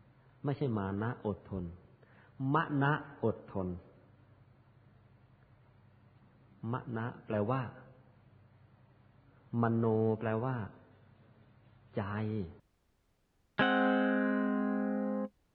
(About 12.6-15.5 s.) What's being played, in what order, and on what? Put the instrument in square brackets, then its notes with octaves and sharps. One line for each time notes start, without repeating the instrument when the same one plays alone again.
[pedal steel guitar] G#3 C4 F#5